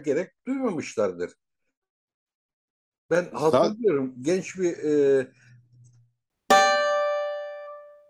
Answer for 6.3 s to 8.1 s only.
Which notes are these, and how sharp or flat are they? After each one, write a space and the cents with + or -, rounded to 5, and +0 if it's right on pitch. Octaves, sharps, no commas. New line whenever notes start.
D5 +0 G5 -10